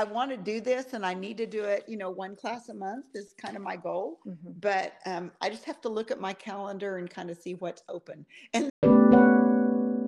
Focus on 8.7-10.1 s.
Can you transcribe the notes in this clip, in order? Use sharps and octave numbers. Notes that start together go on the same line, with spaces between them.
A3 B3 C#4 G4 B4 D5
B3 B4 C#5 F#5